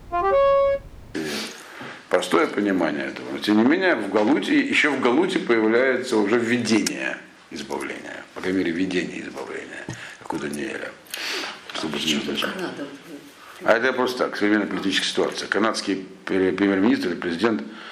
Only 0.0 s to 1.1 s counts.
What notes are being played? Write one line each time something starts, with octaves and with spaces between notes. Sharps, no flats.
F4
G4
C#5